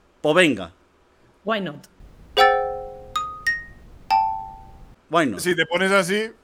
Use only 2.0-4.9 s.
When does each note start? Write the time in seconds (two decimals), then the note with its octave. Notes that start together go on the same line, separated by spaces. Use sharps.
2.37 G#4 C5 F#5 G5 E6 A6
3.16 D#6
3.47 A#6
4.11 G5 A5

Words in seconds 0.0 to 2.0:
pues venga, Why not?